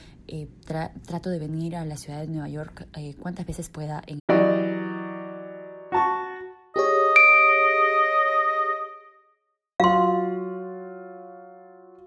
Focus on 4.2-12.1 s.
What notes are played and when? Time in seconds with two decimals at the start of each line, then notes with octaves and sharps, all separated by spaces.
4.29 E3 F#3 G4 D5 D#5
5.92 F#4 A5 C#6
6.76 G4 G#4 C#5 D#5
7.16 D7
9.80 F#3 F4 F5 C6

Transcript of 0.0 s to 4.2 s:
Eh, trato de venir a la ciudad de Nueva York eh, cuantas veces pueda en